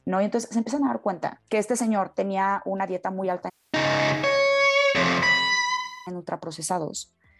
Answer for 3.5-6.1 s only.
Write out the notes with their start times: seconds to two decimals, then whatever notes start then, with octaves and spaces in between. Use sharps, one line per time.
3.74 C#3 D#4
4.24 C#5
4.95 F2 C3
5.23 B5